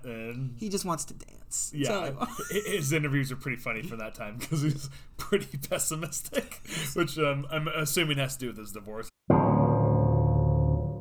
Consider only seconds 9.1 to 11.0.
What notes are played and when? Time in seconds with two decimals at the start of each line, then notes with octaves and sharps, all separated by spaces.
9.30 D1 D2 C#3 F3